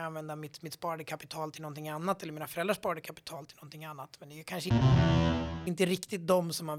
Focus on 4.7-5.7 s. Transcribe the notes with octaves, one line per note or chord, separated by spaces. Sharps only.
A#2
C3
E2